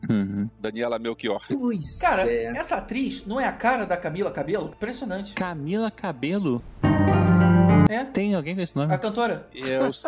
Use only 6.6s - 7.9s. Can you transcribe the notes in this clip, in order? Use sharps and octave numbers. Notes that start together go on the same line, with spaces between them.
G2 D#3 D#4
G4
F3 F4
F3
G3 G4
D3 G#3 G#4